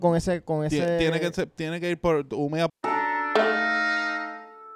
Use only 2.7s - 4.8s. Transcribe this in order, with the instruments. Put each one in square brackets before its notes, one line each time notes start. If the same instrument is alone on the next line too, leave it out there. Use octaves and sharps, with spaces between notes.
[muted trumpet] D4 [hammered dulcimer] A4 [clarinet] A#5
[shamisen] A3 [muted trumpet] D#4 [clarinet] F5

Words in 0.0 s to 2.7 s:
con ese, con ese, tiene, que ser- tiene que ir por húmeda